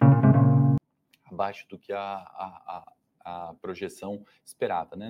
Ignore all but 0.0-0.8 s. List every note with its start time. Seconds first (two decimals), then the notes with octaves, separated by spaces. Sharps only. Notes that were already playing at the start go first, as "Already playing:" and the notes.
0.01 A#2 C#3
0.12 A#2
0.23 G#2 C3
0.34 A#2 C#3